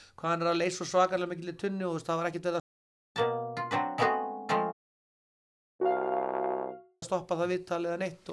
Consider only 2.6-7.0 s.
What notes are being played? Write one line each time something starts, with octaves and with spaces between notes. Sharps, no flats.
B2 A#3 A5
F4
F#3 C4 D4 B4
G#3 A3 B3 C4 F#4 G#4
F3 G#3 A3 C4 F4
C2 F#4 F5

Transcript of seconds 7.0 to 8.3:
að stoppa það viðtal eða neitt.